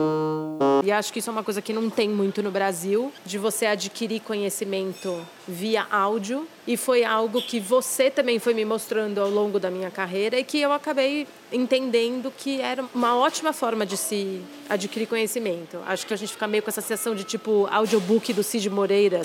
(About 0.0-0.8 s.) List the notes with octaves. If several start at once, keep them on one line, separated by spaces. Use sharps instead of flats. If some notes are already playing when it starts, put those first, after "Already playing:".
Already playing: D#3
C#3